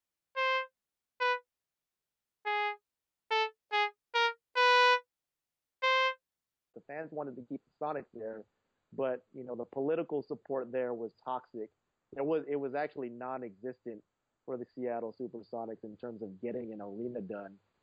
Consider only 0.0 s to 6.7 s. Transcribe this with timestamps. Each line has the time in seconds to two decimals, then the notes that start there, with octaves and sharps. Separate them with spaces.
0.36 C5
1.20 B4
2.46 G#4
3.31 A4
3.72 G#4
4.14 A#4
4.56 B4
5.83 C5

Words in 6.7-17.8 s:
The fans wanted to keep the Sonics there, but you know, the political support there was toxic. It was, it was actually non-existent for the Seattle Supersonics in terms of getting an arena done.